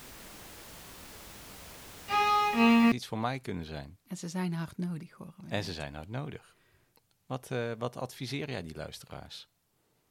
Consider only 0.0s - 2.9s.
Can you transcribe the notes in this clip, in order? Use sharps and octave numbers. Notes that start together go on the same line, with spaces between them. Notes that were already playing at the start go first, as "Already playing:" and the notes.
G#4
A#3